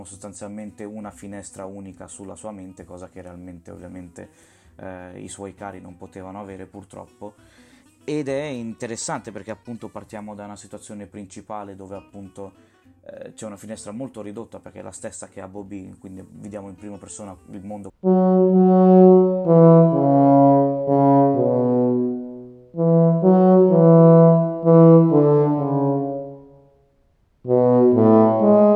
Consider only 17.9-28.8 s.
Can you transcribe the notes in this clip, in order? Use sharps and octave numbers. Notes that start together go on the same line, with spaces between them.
F#3
F#3
E3
C#3
C#3
B2
E3
F#3
E3
E3
D3
C#3
B2
A2
G#3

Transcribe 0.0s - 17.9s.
sostanzialmente una finestra unica sulla sua mente, cosa che realmente ovviamente eh, i suoi cari non potevano avere purtroppo. Ed è interessante perché appunto partiamo da una situazione principale dove appunto eh, c'è una finestra molto ridotta perché è la stessa che ha Bobby, quindi vediamo in prima persona il mondo